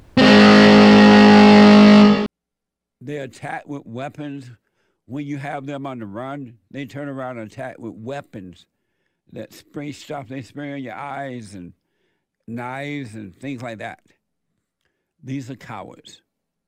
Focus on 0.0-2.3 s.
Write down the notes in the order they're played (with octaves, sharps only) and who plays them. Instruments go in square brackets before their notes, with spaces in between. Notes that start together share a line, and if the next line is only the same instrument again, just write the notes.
[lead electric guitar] G#3 C4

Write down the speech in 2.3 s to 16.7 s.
They attack with weapons. When you have them on the run, they turn around and attack with weapons that spray stuff they spray on your eyes and knives and things like that. These are cowards.